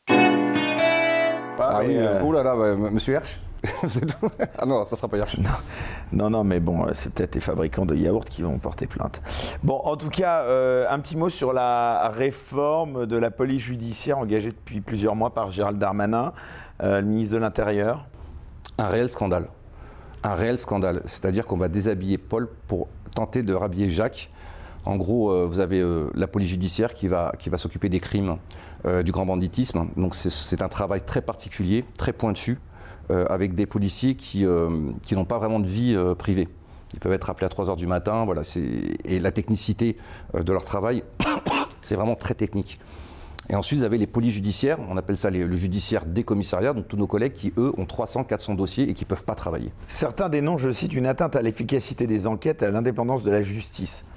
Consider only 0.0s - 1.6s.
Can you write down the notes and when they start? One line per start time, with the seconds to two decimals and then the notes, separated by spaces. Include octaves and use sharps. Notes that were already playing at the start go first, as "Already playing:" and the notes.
0.10 B2 G#3 B3 D4 F4 F#4
0.56 D#4
0.79 E4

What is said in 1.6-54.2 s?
hein, Ah oui, euh, oh là là, monsieur êtes- Ah non, ça sera pas Hersch. Non, non, mais bon, c'est peut-être les fabricants de yaourts qui vont porter plainte. Bon, en tout cas, euh, un petit mot sur la réforme de la police judiciaire engagée depuis plusieurs mois par Gérald Darmanin, le ministre de l'Intérieur? Un réel scandale. Un réel scandale. C'est-à-dire qu'on va déshabiller Paul pour tenter de rhabiller Jacques. En gros, euh, vous avez euh, la police judiciaire qui va, s'occuper des crimes, euh, du grand banditisme. Donc c'est- un travail très particulier, très pointu, avec des policiers qui, n'ont pas vraiment de vie privée. Ils peuvent être appelés à 3 heures du matin, et la technicité de leur travail, c'est vraiment très technique. Et ensuite, vous avez les polices judiciaires, on appelle ça le judiciaire des commissariats, donc tous nos collègues qui, eux, ont 300, 400 dossiers et qui ne peuvent pas travailler. Certains dénoncent, je cite, une atteinte à l'efficacité des enquêtes et à l'indépendance de la justice.